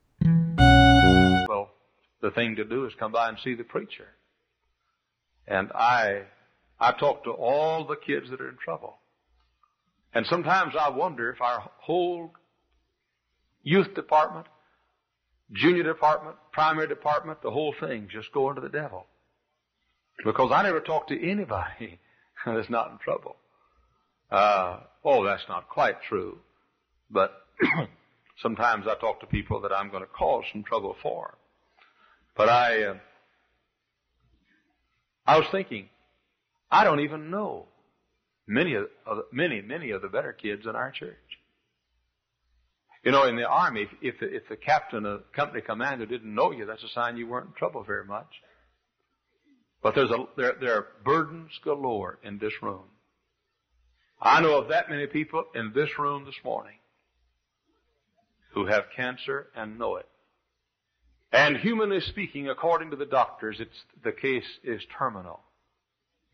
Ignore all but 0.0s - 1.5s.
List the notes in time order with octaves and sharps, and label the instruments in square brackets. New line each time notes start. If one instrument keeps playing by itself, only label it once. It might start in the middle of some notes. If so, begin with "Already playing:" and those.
[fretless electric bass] E3 F3
[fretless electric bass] C2 B2 [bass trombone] C#4 [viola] F#5
[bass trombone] F#2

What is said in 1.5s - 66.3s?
Well, the thing to do is come by and see the preacher. And I, I talk to all the kids that are in trouble. And sometimes I wonder if our whole youth department, junior department, primary department, the whole thing just going to the devil. Because I never talk to anybody that's not in trouble. Uh, oh, that's not quite true. But sometimes I talk to people that I'm going to cause some trouble for. But I, uh, I was thinking, I don't even know many of, many, many of the better kids in our church. You know, in the army, if, if, the, if the captain or company commander didn't know you, that's a sign you weren't in trouble very much. But there's a, there, there are burdens galore in this room. I know of that many people in this room this morning who have cancer and know it. And humanly speaking, according to the doctors, it's, the case is terminal.